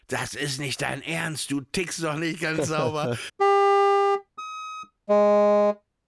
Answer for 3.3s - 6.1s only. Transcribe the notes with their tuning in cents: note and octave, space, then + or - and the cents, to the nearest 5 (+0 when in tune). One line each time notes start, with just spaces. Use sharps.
G4 +30
D#6 +30
G#3 -5